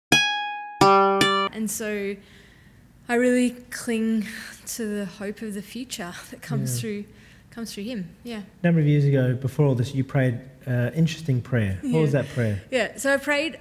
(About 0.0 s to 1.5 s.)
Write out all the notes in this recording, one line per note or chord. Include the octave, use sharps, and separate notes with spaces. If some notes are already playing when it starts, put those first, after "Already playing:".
G#5
G3
D5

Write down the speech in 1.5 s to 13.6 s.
And so I really cling to the hope of the future that comes Yeah. through comes through Him. Yeah. A number of years ago, before all this, you prayed uh, interesting prayer. What was that prayer? Yeah, so I prayed.